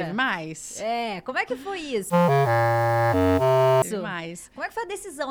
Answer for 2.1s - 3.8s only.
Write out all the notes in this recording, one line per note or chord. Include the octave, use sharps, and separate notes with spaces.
F3
C#3
A#2
F#2
C3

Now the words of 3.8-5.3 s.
Teve mais. Como é que foi a decisão?